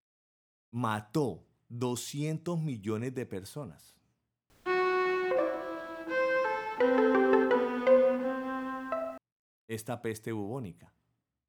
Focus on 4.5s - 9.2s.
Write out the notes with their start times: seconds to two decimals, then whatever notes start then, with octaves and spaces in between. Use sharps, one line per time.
4.67 F#4
5.31 C5
5.37 E4 D5
6.09 C5
6.44 A4
6.80 C4 B4
6.98 A4
7.15 G4
7.33 A4
7.51 B3 B4
7.87 C5
8.22 C4
8.92 E5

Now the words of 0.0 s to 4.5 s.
mató 200 millones de personas.